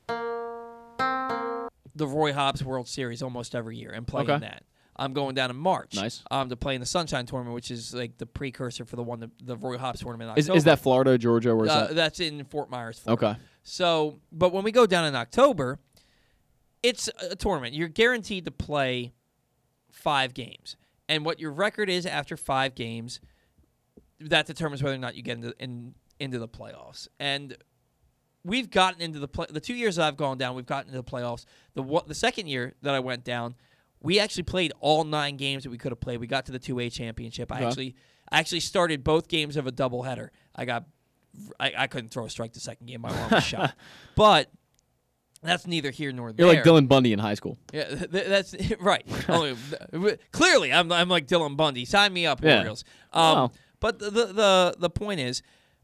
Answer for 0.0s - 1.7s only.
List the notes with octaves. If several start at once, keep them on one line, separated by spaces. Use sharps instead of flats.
A#3
C4
A#3